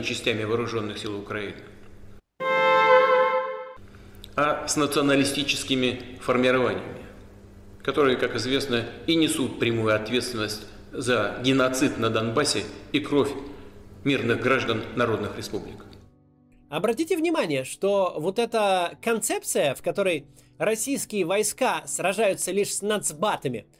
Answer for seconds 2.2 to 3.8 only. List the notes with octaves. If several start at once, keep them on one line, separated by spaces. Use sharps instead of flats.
A4 C5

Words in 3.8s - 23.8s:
а с националистическими формированиями, которые, как известно, и несут прямую ответственность за геноцид на Донбассе и кровь мирных граждан народных республик. Обратите внимание, что вот эта концепция, в которой российские войска сражаются лишь с нацбатами,